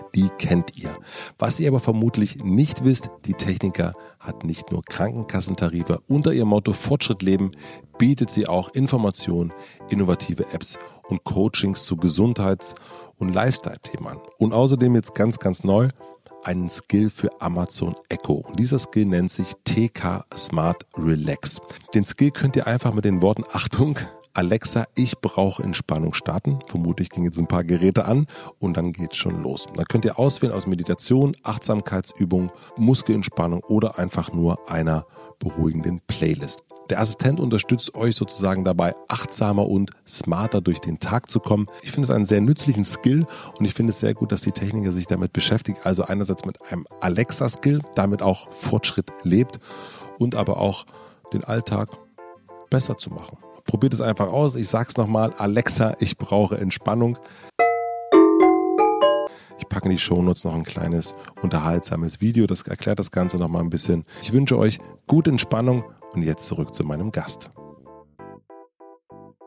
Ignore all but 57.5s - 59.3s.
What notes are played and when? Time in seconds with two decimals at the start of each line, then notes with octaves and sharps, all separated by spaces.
57.59 A#4 F5
58.12 E4 F#4 G#4 E5
58.40 F#4 F#5
58.78 A4 G#5
59.01 D5 C6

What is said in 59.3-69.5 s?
Ich packe in die Shownotes noch ein kleines unterhaltsames Video, das erklärt das Ganze nochmal ein bisschen. Ich wünsche euch gute Entspannung und jetzt zurück zu meinem Gast.